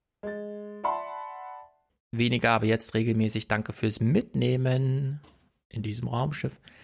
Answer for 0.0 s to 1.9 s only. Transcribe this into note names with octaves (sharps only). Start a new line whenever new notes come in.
G#3 A6
D5 E5 F#5 A5 B5 C6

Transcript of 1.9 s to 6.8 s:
weniger, aber jetzt regelmäßig, danke fürs Mitnehmen in diesem Raumschiff.